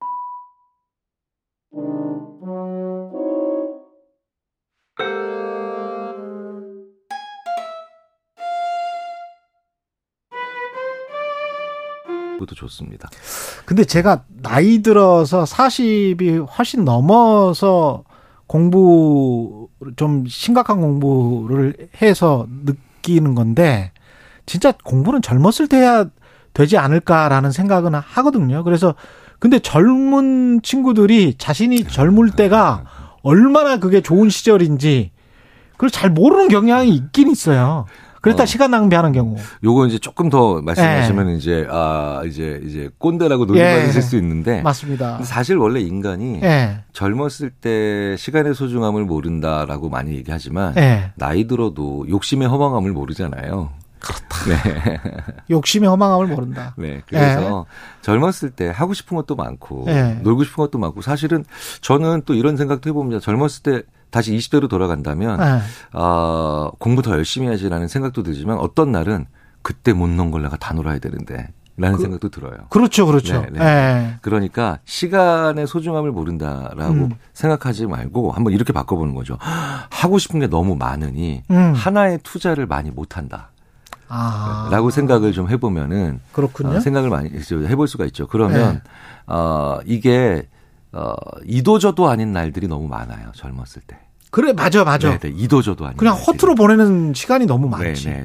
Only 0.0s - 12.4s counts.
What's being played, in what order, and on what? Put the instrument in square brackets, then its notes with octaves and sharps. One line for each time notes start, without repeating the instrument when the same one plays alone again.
[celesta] B5
[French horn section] C3 D#3 G#3 D4
F#3
C4 D#4 E4 F#4 C#5
[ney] G#3 [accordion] A#3 [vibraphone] G4 [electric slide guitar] A4 C5 F#5
[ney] G#3
[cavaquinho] G#5
F5
E5
[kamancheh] F5
[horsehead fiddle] B4
C5
D5
F4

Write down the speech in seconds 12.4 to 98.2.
것도 좋습니다. 근데 제가 나이 들어서 40이 훨씬 넘어서 공부 좀 심각한 공부를 해서 느끼는 건데 진짜 공부는 젊었을 때 해야 되지 않을까라는 생각은 하거든요. 그래서 근데 젊은 친구들이 자신이 젊을 때가 얼마나 그게 좋은 시절인지 그걸 잘 모르는 경향이 있긴 있어요. 그랬다 어. 시간 낭비하는 경우. 요거 이제 조금 더 말씀하시면 이제 아 이제 이제 꼰대라고 놀림받으실 예. 수 있는데 맞습니다. 사실 원래 인간이 예. 젊었을 때 시간의 소중함을 모른다라고 많이 얘기하지만 예. 나이 들어도 욕심의 허망함을 모르잖아요. 그렇다. 네. 욕심의 허망함을 모른다. 네. 그래서 젊었을 때 하고 싶은 것도 많고 예. 놀고 싶은 것도 많고 사실은 저는 또 이런 생각도 해봅니다. 젊었을 때 다시 20대로 돌아간다면 예. 아, 공부 더 열심히 해야지라는 생각도 들지만 어떤 날은 그때 못논걸 내가 다 놀아야 되는데 라는 그- 생각도 들어요. 그렇죠, 그렇죠. 네, 네. 예. 그러니까 시간의 소중함을 모른다라고 음. 생각하지 말고 한번 이렇게 바꿔보는 거죠. 하고 싶은 게 너무 많으니 음. 하나의 투자를 많이 못한다. 아. 라고 생각을 좀 해보면은 그렇군요. 어, 생각을 많이 해볼 수가 있죠. 그러면 네. 어, 이게 어, 이도저도 아닌 날들이 너무 많아요. 젊었을 때. 그래, 맞아, 맞아. 네, 네, 이도저도 아닌 그냥 날들이. 허투루 보내는 시간이 너무 많지. 네,